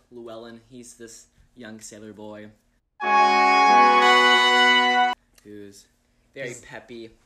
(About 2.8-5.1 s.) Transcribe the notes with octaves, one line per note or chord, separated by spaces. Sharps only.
G#3 C#4 F#4 G#5 C#6
B3 F#4
F#5 B5
B3 F#4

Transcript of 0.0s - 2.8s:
Llewellyn, he's this young sailor boy